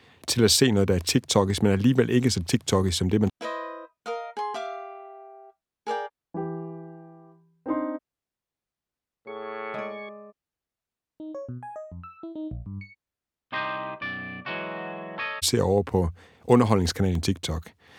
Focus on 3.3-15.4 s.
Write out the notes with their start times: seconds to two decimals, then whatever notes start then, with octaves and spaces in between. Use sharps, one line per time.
3.41 E4 B4 C5 D#5
4.06 A#4 D#5 F5
4.37 G#4 C6
4.54 G4 E5 F5 D6
5.87 G#4 A#4 D5 G5
6.34 E3 G4
7.66 C4 D4 D#4 C6
9.27 A2 G#4 C#6
9.74 G#3 D5
11.20 D#4
11.35 C#5
11.49 B2
11.63 G#5
11.76 D#5
11.92 F2
12.03 E6
12.23 E4
12.35 D#4
12.51 A#1
12.66 G2
12.81 C#7
13.52 C2 D#4 G4 C5 D#5
14.01 B1 F#2 D5
14.46 E3 F#3 G#3 F#4
15.18 A4 C#5 D#5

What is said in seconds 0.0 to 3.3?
til at se noget, der er TikTokisk, men alligevel ikke så TikTokisk som det, man